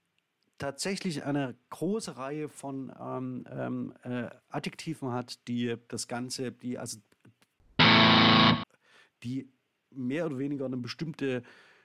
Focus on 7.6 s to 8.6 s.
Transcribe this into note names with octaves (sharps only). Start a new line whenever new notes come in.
E2 A2